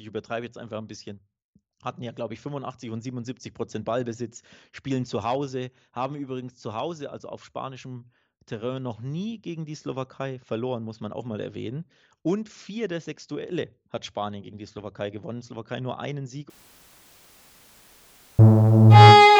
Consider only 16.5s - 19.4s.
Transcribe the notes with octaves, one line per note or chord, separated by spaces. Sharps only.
A2
G#4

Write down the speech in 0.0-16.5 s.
Ich übertreibe jetzt einfach ein bisschen. Hatten ja, glaube ich, 85 und 77 Prozent Ballbesitz, spielen zu Hause, haben übrigens zu Hause, also auf spanischem Terrain, noch nie gegen die Slowakei verloren, muss man auch mal erwähnen. Und vier der sechs Duelle hat Spanien gegen die Slowakei gewonnen. Slowakei nur einen Sieg